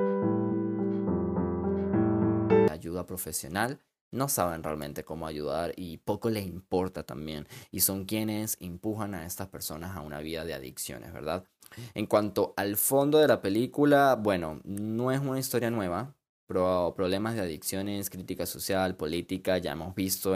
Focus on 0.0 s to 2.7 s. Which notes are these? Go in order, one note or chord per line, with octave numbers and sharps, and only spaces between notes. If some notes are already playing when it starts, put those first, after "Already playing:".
Already playing: G3 B4
A2
A2
G3
F2
F2
G3
A2
A2
G3 A4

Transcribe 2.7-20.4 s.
ayuda profesional no saben realmente cómo ayudar y poco les importa también y son quienes empujan a estas personas a una vida de adicciones, ¿verdad? En cuanto al fondo de la película, bueno, no es una historia nueva, pero problemas de adicciones, crítica social, política, ya hemos visto